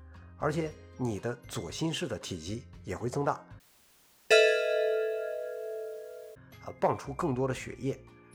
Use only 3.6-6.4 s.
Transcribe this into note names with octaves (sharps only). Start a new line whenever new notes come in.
A4 B4 D#5 E5 F6 G#6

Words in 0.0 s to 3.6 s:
而且你的左心室的体积也会增大，